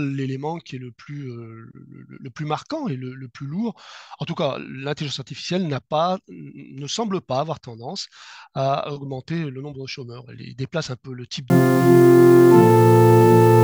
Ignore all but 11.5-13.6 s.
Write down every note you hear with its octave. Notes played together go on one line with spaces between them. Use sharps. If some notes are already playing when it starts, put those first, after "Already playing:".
Already playing: C3 F3 F4
C3 F3
A#2 F3 A4
A#2 F3